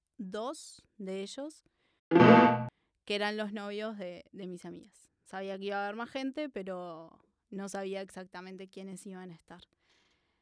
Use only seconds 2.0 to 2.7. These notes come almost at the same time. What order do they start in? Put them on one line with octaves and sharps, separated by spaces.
E3 F3 B2 A3 A#3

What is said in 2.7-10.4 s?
que eran los novios de, mis amigas. Sabía que iba a haber más gente, pero no sabía exactamente quiénes iban a estar.